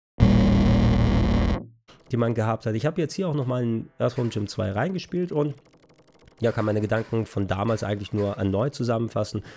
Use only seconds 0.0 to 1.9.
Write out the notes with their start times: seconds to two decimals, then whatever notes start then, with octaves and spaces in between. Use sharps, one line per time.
0.20 D#1 A1 A#2 G3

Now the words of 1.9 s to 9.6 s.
die man gehabt hat. Ich habe jetzt hier auch nochmal in Earthworm Jim 2 reingespielt und ja, kann meine Gedanken von damals eigentlich nur erneut zusammenfassen.